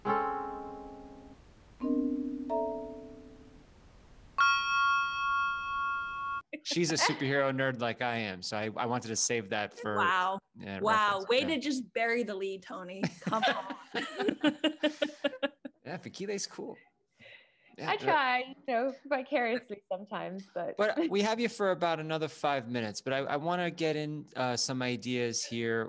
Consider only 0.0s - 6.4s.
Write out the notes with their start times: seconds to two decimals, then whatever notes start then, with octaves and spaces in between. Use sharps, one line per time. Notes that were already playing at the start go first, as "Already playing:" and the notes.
0.05 G#3 C4 C#4 A4
1.80 B3 C4 D4 A#4 D#5
2.50 A4 D5 E5 A#5
4.38 C#6 F6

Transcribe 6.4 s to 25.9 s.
she's a superhero nerd like I am, so I, I wanted to save that for wow, wow, way yeah. to just bury the lead, Tony. Come on. yeah, Fakile's cool. Yeah, I try, you know, vicariously sometimes, but but we have you for about another five minutes. But I, I want to get in uh, some ideas here.